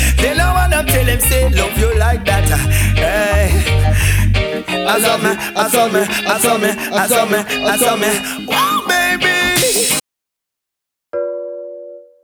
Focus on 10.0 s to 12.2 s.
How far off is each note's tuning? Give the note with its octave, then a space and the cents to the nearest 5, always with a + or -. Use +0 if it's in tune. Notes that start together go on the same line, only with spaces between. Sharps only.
F4 +25 B4 -15 D5 -35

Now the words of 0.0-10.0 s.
They know what I'm telling, say, love you like that. Hey. I saw me, I saw me, I saw me, I saw me, I saw me. Wow, baby.